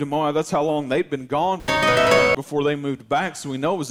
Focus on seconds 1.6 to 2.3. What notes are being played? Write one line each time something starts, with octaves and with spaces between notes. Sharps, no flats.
D#4 C#5
B2 D#5
E5
B2 C#5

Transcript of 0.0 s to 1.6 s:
to moab. That's how long they'd been gone